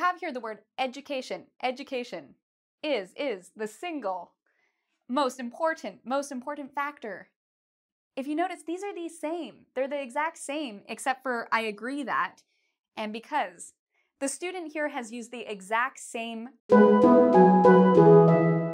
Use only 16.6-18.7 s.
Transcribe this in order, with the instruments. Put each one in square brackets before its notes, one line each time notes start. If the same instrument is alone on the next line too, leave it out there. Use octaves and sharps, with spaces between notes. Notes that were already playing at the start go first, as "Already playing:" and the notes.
[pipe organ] G#3 [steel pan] B4
[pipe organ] B3 [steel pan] E4
[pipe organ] F#3 [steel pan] G#5
[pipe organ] F#3 [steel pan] B4
[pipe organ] E3 [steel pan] G#4
[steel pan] E5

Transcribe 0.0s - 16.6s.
have here the word education. Education is, is the single most important, most important factor. If you notice, these are the same. They're the exact same, except for I agree that and because. The student here has used the exact same